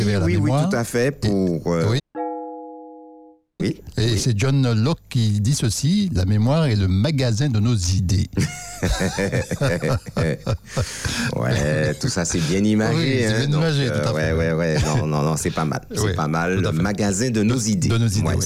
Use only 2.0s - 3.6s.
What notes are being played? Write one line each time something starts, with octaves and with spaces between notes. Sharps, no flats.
D#4 B4 F5 G#5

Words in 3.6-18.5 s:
oui. Et oui. c'est John Locke qui dit ceci la mémoire est le magasin de nos idées. Ouais, tout ça c'est bien imagé. Oui, c'est hein, bien donc, imagé, tout à ouais, fait. ouais, ouais. Non, non, non, c'est pas mal. C'est Oui, pas mal. Le magasin de nos idées. de nos idées, Ouais, oui.